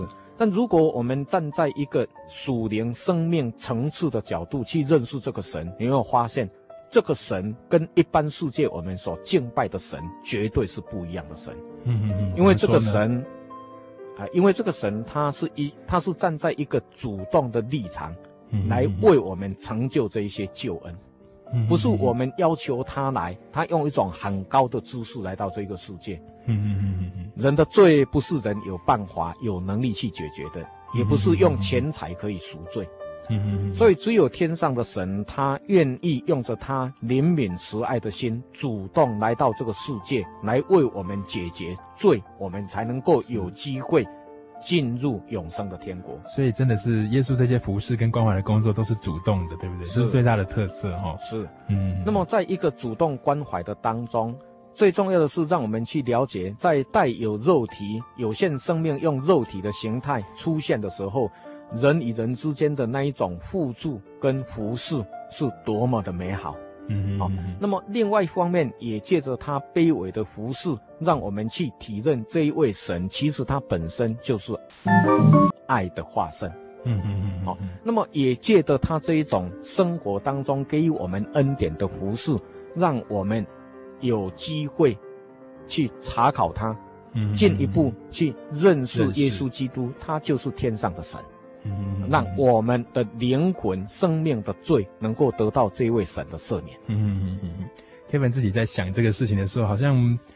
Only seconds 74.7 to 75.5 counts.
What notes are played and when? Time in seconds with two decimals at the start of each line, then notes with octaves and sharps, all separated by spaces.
74.85 A2 F3 G3 F5 A5 A6
75.04 D#4 G4 C5 A#5 D6
75.18 A#2 D#3 G#3
75.33 C2 F3 G3 D4 C#6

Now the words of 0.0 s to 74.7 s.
是。但如果我们站在一个属灵生命层次的角度去认识这个神，你会发现这个神跟一般世界我们所敬拜的神绝对是不一样的神。嗯嗯嗯，因为这个神。啊，因为这个神他是一，他是站在一个主动的立场，来为我们成就这一些救恩，嗯，不是我们要求他来，他用一种很高的姿势来到这个世界。嗯嗯嗯嗯，人的罪不是人有办法、有能力去解决的，也不是用钱财可以赎罪。嗯嗯，所以只有天上的神，他愿意用着他怜悯慈爱的心，主动来到这个世界，来为我们解决罪，我们才能够有机会进入永生的天国。所以真的是耶稣这些服饰跟关怀的工作都是主动的，对不对？是，这是最大的特色哈。是，嗯。那么在一个主动关怀的当中，最重要的是让我们去了解，在带有肉体、有限生命用肉体的形态出现的时候。人与人之间的那一种互助跟服侍是多么的美好，嗯，好。那么另外一方面，也借着他卑微的服侍，让我们去体认这一位神，其实他本身就是